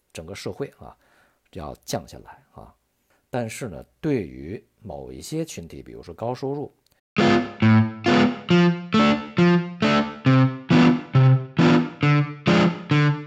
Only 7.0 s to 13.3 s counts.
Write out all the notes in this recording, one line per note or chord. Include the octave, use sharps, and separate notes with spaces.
G#3 B3 F4
A2
G#3 B3 F4
F3
A3
D4
F3
A3 D4
C3
E3 B3 D4 F4
C3
E3 B3 D4 F4
D3
F3 G#3 D4
D3